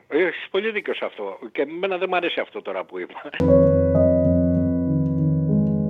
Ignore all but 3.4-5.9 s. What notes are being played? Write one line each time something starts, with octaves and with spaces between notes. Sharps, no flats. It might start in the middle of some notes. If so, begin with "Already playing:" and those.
Already playing: F2 D#3 B4
C#5
F2
F2 D#5
F2
F2
D#3
D#3
G#3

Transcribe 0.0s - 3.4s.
Έχεις πολύ δίκιο σε αυτό. Και εμένα δεν μου αρέσει αυτό τώρα που είπα.